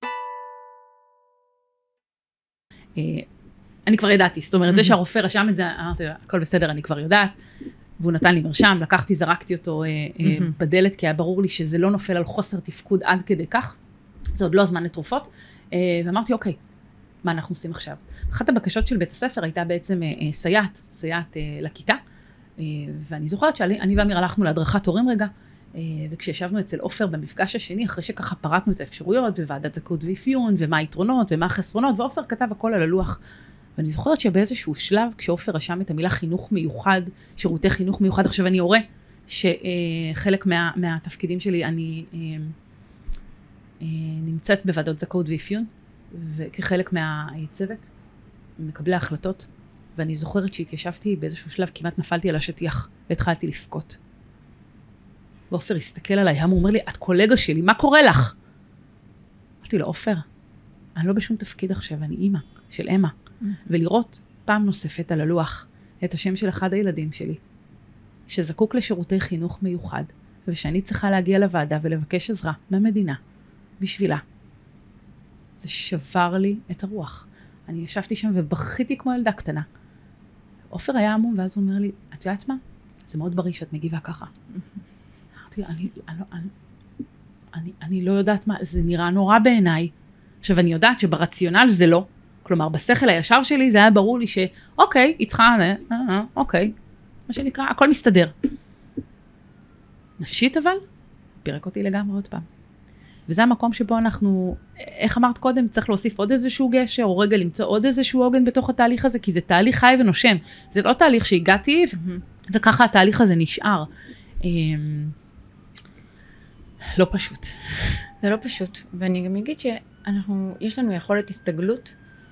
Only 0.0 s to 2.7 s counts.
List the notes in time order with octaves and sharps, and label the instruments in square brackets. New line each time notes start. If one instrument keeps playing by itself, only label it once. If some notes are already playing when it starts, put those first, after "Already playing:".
[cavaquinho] B4 D5 A5 B5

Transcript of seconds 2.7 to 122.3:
אה, אני כבר ידעתי, זאת אומרת, זה שהרופא רשם את זה, אמרתי, הכל בסדר, אני כבר יודעת, והוא נתן לי מרשם, לקחתי, זרקתי אותו. בדלת, כי היה ברור לי שזה לא נופל על חוסר תפקוד עד כדי כך, זה עוד לא הזמן לתרופות, אה, ואמרתי, אוקיי, מה אנחנו עושים עכשיו? אחת הבקשות של בית הספר הייתה בעצם אה, אה, סייעת, סייעת לכיתה, ואני זוכרת שאני ואמיר הלכנו להדרכת הורים רגע, וכשישבנו אצל עופר במפגש השני, אחרי שככה פרטנו את האפשרויות, וועדת זכאות ואפיון, ומה היתרונות ומה החסרונות, ועופר כתב הכל על הלוח. ואני זוכרת שבאיזשהו שלב, כשעופר רשם את המילה חינוך מיוחד, שירותי חינוך מיוחד, עכשיו אני הורה, שחלק מה, מהתפקידים שלי, אני נמצאת בוועדות זכאות ואפיון, וכחלק מהצוות, מקבלי ההחלטות, ואני זוכרת שהתיישבתי באיזשהו שלב, כמעט נפלתי על השטיח, והתחלתי לבכות. ועופר הסתכל עליי, הוא אומר לי, את קולגה שלי, מה קורה לך? אמרתי לו, עופר, אני לא בשום תפקיד עכשיו, אני אימא של אמה. ולראות פעם נוספת על הלוח את השם של אחד הילדים שלי, שזקוק לשירותי חינוך מיוחד, ושאני צריכה להגיע לוועדה ולבקש עזרה מהמדינה בשבילה. זה שבר לי את הרוח. אני ישבתי שם ובכיתי כמו ילדה קטנה. עופר היה המום, ואז הוא אומר לי, את יודעת מה? זה מאוד בריא שאת מגיבה ככה. אמרתי לו, אני, אני, אני, אני, אני לא יודעת מה, זה נראה נורא בעיניי. עכשיו, אני יודעת שברציונל זה לא. כלומר, בשכל הישר שלי זה היה ברור לי שאוקיי, היא צריכה, אה, אה, אוקיי, מה שנקרא, הכל מסתדר. נפשית אבל, פירק אותי לגמרי עוד פעם. וזה המקום שבו אנחנו, איך אמרת קודם, צריך להוסיף עוד איזשהו גשר, או רגע למצוא עוד איזשהו עוגן בתוך התהליך הזה, כי זה תהליך חי ונושם. זה לא תהליך שהגעתי, מהמם. וככה התהליך הזה נשאר. אמ, לא פשוט. זה לא פשוט, ואני גם אגיד שאנחנו, יש לנו יכולת הסתגלות